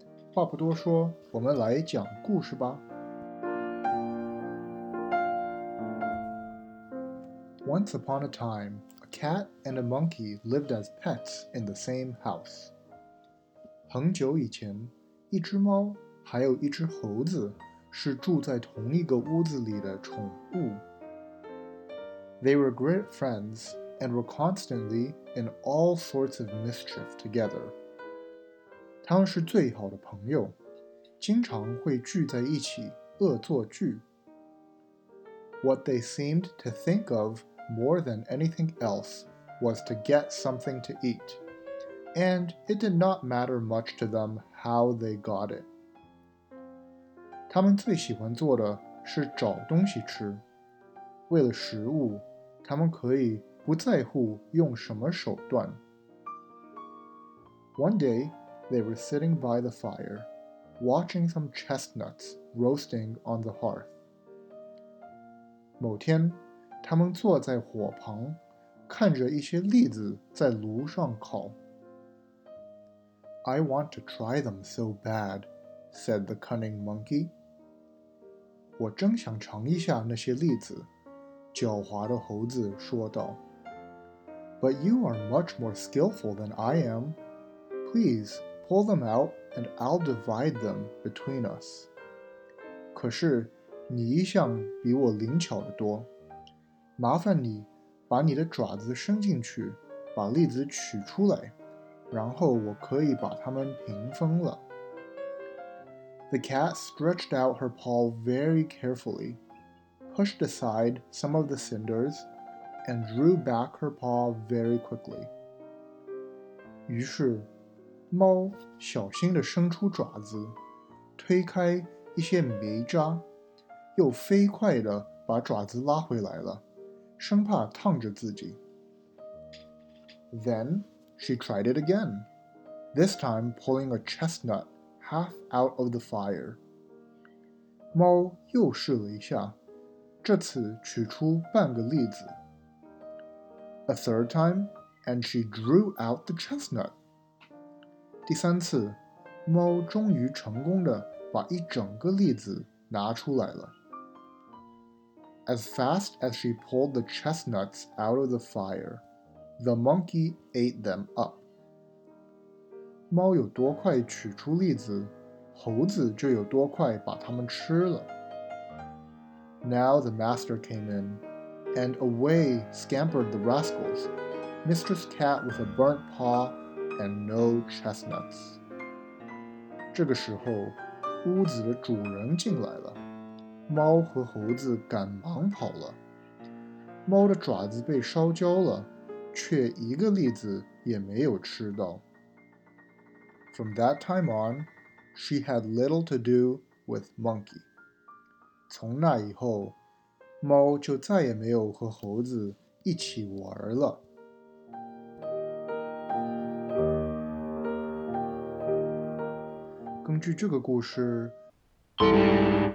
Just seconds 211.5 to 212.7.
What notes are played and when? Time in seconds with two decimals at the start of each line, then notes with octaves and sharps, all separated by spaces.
212.00 C2 E3 A4 C6
212.13 G#2 G3